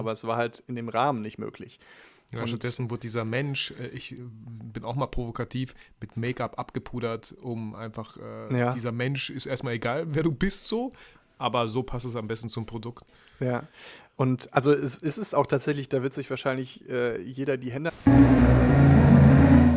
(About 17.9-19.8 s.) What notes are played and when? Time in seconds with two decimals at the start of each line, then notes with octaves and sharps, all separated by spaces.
18.07 C2 B2 C#4
18.18 C#4
18.28 C4
18.37 C2 B2 B3
18.69 E2 C#3
18.95 A3
19.00 E2 A#3
19.05 C#3
19.10 G3
19.20 A3
19.30 E2 C#3 C4
19.41 C#4
19.52 B3